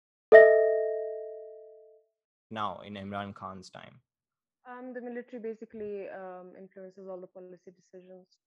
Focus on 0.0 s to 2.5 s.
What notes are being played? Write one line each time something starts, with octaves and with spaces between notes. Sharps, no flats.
A4 D#5 E5 A#6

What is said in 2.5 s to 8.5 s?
now in Imran Khan's time? Um, the military basically um, influences all the policy decisions.